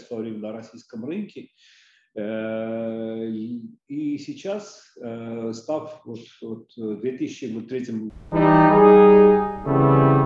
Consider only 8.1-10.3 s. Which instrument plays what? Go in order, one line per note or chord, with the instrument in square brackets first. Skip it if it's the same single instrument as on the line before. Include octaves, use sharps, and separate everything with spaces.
[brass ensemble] E3 G3 D#4
G3 D#4 G#4
C#3 E3 G3 A3 B3 C4